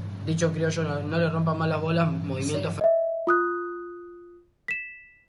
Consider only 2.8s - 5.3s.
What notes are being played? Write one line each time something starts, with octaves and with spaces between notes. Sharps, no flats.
D#5 E5
F4 D#6 F#6
B6 E7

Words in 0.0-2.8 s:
dicho criollo no, no le rompan más las bolas movimientos Sí.